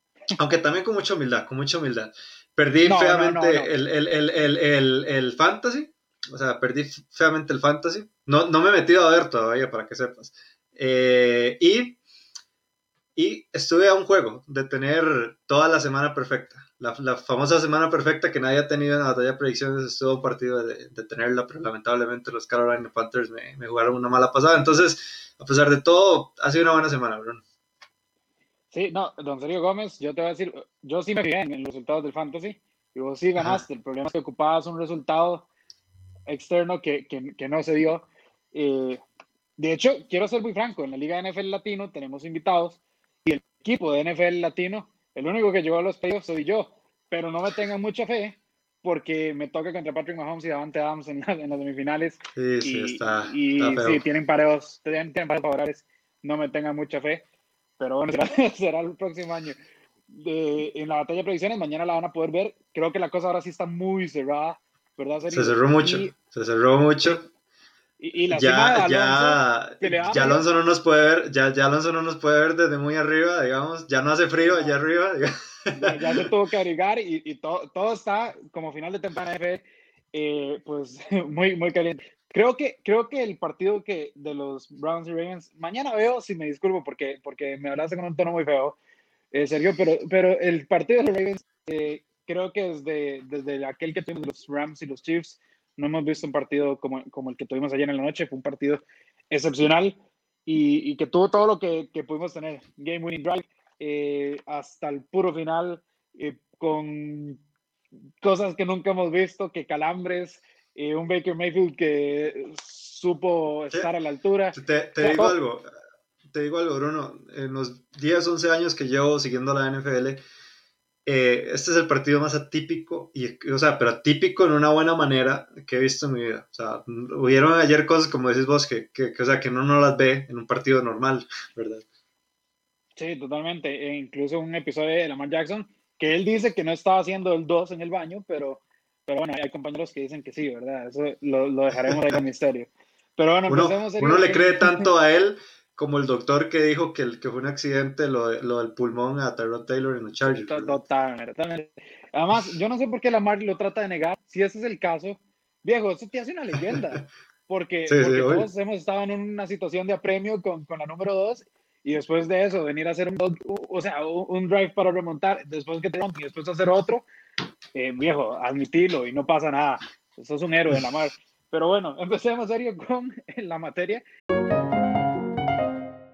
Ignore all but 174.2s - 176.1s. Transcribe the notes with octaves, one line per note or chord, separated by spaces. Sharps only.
F#3 A#3 C#5
C#3 D#5
G#3 C4 F5
F#5
C#3 F5
F#3 A#3
C#3 F#5
F5
C4 D#5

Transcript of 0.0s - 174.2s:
aunque también con mucha humildad, con mucha humildad. Perdí feamente el, el, el, el fantasy, o sea, perdí feamente el fantasy. No, no me he metido a ver todavía, para que sepas. Eh, y, y estuve a un juego de tener toda la semana perfecta. La, la, famosa semana perfecta que nadie ha tenido en la batalla de predicciones. Estuvo un partido de, de, tenerla, pero lamentablemente los Carolina Panthers me, me, jugaron una mala pasada. Entonces, a pesar de todo, ha sido una buena semana, Bruno. Sí, no, don Sergio Gómez, yo te voy a decir, yo sí me fijé en los resultados del fantasy y vos sí ganaste. El problema es que ocupabas un resultado externo que, que, que no se dio. Eh, de hecho, quiero ser muy franco, en la Liga de NFL Latino tenemos invitados y el equipo de NFL Latino, el único que llegó a los playoffs soy yo, pero no me tengan mucha fe porque me toca contra Patrick Mahomes y Davante Adams en, en las semifinales. Sí, sí, y, está. Y sí, tienen pareos, tienen, pareos favorables, no me tengan mucha fe, pero bueno, será, será el próximo año. De, en la batalla de predicciones, mañana la van a poder ver. Creo que la cosa ahora sí está muy cerrada. Se cerró mucho, se cerró mucho. Y, la ya, ya, ya Alonso no nos puede ver, ya, ya Alonso no nos puede ver desde muy arriba, digamos, ya no hace frío allá arriba. Ya, se tuvo que agregar y, y todo, todo, está como final de temporada eh, pues muy, muy caliente. Creo que, creo que el partido que de los Browns y Ravens, mañana veo, si me disculpo porque, porque me hablaste con un tono muy feo, eh, Sergio, pero, pero el partido de los Ravens eh, creo que desde, desde aquel que tuvimos los Rams y los Chiefs, no hemos visto un partido como, como el que tuvimos ayer en la noche. Fue un partido excepcional y, y que tuvo todo lo que, que pudimos tener. Game winning drive eh, hasta el puro final eh, con cosas que nunca hemos visto, que calambres, eh, un Baker Mayfield que supo estar a la altura. Te, te digo algo, te digo algo, Bruno. En los 10, 11 años que llevo siguiendo la NFL, eh, este es el partido más atípico, y, o sea, pero atípico en una buena manera que he visto en mi vida. O sea, hubieron ayer cosas, como decís vos, que, que, o sea, que uno no las ve en un partido normal, ¿verdad? Sí, totalmente. E incluso un episodio de Lamar Jackson, que él dice que no estaba haciendo el 2 en el baño, pero, pero bueno, hay compañeros que dicen que sí, ¿verdad? Eso lo, lo dejaremos ahí con misterio. Pero bueno, uno, uno le cree tanto a él como el doctor que dijo que, que fue un accidente lo, lo del pulmón a Tyrod Taylor en los Chargers. Totalmente, Además, yo no sé por qué Lamar lo trata de negar. Si ese es el caso, viejo, eso te hace una leyenda. Porque, todos hemos estado en una situación de apremio con, con la número 2 y después de eso venir a hacer un, o sea, un drive para remontar, después que te rompen y después hacer otro, eh, viejo, admitilo y no pasa nada. Eso es un héroe de Lamar. Pero bueno, empecemos serio con la materia.